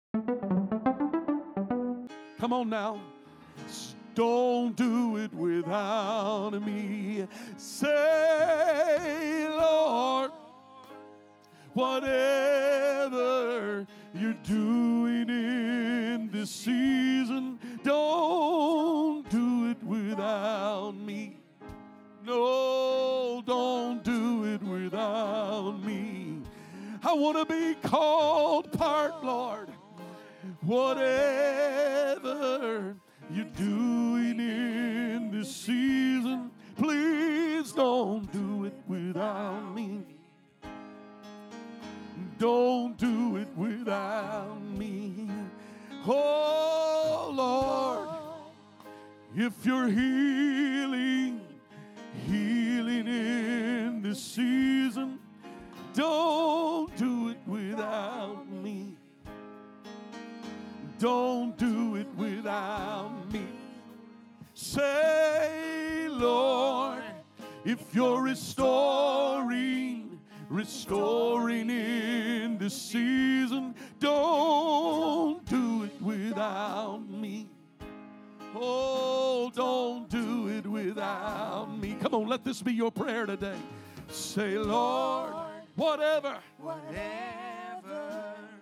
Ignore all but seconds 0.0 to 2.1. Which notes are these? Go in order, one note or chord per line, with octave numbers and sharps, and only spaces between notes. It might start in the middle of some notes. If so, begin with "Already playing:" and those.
A3
B3
G3
F#3
G3
A3
C4
D4
E4
D4
G3
B3